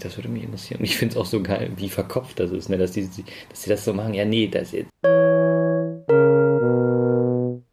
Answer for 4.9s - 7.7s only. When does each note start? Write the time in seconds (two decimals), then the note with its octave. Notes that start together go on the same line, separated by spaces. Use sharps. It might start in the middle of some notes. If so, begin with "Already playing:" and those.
5.04 E3 C#5
6.09 C#3 A#4
6.60 B2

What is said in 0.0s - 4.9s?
Das würde mich interessieren. Und ich finde es auch so geil, wie verkopft das ist, ne? dass, die, dass sie das so machen. Ja, nee, das,